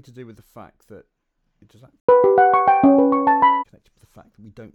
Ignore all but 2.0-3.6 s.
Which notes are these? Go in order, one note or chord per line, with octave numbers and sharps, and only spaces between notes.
B4
G4
F#5
C#6
G5
C#4
B4
C#6
A5
B5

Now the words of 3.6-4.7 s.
connect with the fact that we don't